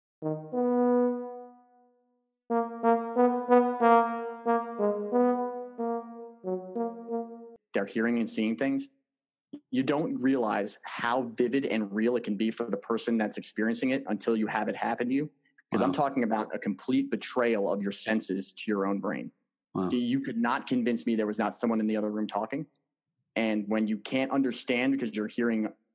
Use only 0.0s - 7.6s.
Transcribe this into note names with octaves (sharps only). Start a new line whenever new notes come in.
D#3
B3
A#3
A#3
B3
B3
A#3
A#3
G#3
B3
A#3
F#3
A#3
A#3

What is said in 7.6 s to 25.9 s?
they're hearing and seeing things, you don't realize how vivid and real it can be for the person that's experiencing it until you have it happen to you. Because wow. I'm talking about a complete betrayal of your senses to your own brain. Wow. You could not convince me there was not someone in the other room talking. And when you can't understand because you're hearing